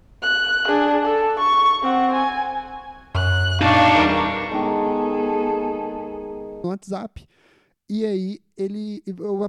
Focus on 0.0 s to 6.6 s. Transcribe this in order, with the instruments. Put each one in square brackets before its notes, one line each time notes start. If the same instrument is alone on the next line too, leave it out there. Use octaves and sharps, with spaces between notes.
[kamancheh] F#6
D4 G#4
A4
C#6
C4 F#5
G#5
[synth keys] F#2 [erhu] F#6
[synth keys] A#2 [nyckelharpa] D4 C#6 [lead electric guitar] D#4 A5 [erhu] F5
[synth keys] E2 E3 G3 [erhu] A#4
[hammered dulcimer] D#3 G#3 [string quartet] B3 G#4 A4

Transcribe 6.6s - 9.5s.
no WhatsApp. E aí, ele. A